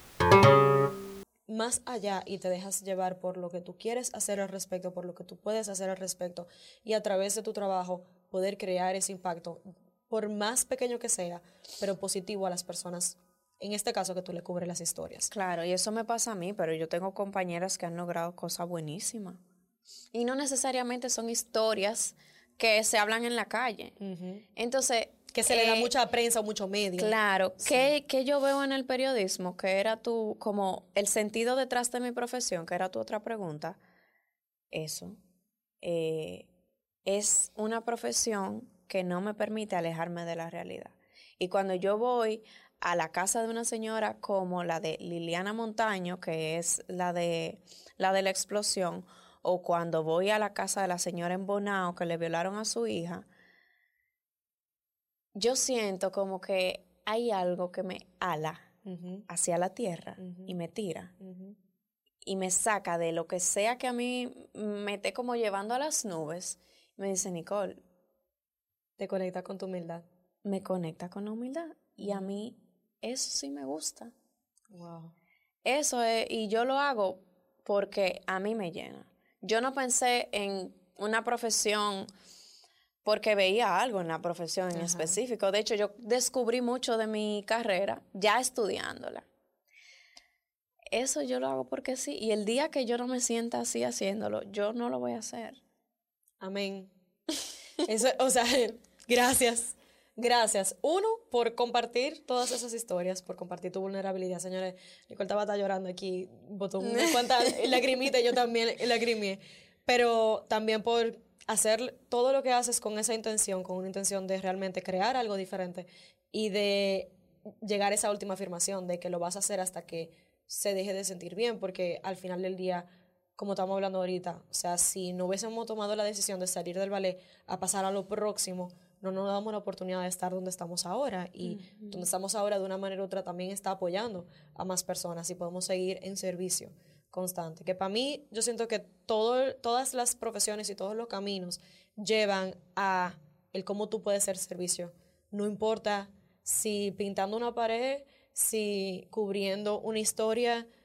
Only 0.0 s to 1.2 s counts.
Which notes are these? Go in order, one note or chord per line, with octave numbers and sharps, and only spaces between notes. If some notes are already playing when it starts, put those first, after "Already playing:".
F2
G3
C#3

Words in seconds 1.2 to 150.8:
más allá y te dejas llevar por lo que tú quieres hacer al respecto, por lo que tú puedes hacer al respecto, y a través de tu trabajo poder crear ese impacto por más pequeño que sea, pero positivo a las personas. En este caso que tú le cubres las historias. Claro, y eso me pasa a mí, pero yo tengo compañeras que han logrado cosas buenísimas. Y no necesariamente son historias que se hablan en la calle. Entonces... Que se le da eh, mucha prensa o mucho medio. Claro. ¿Qué, yo veo en el periodismo? Que era tu, como el sentido detrás de mi profesión, que era tu otra pregunta. Eso. Eh, es una profesión que no me permite alejarme de la realidad. Y cuando yo voy a la casa de una señora como la de Liliana Montaño, que es la de la de la explosión, o cuando voy a la casa de la señora en Bonao que le violaron a su hija, yo siento como que hay algo que me ala hacia la tierra y me tira y me saca de lo que sea que a mí me esté como llevando a las nubes. Me dice, Nicole, te conecta con tu humildad. Me conecta con la humildad. Y a mí eso sí me gusta. Wow. Eso es, y yo lo hago porque a mí me llena. Yo no pensé en una profesión porque veía algo en la profesión en específico. De hecho, yo descubrí mucho de mi carrera ya estudiándola. Eso yo lo hago porque sí. Y el día que yo no me sienta así haciéndolo, yo no lo voy a hacer. Amén. Eso, o sea, Gracias. Gracias. Uno, por compartir todas esas historias, por compartir tu vulnerabilidad. Señores, Nicole estaba llorando aquí, botó una cuanta lagrimita, yo también lagrimé. Pero también por hacer todo lo que haces con esa intención, con una intención de realmente crear algo diferente y de llegar a esa última afirmación de que lo vas a hacer hasta que se deje de sentir bien, porque al final del día, como estamos hablando ahorita, o sea, si no hubiésemos tomado la decisión de salir del ballet a pasar a lo próximo, no nos damos la oportunidad de estar donde estamos ahora y donde estamos ahora de una manera u otra también está apoyando a más personas y podemos seguir en servicio constante. Que para mí yo siento que todo, todas las profesiones y todos los caminos llevan a el cómo tú puedes ser servicio. No importa si pintando una pared, si cubriendo una historia,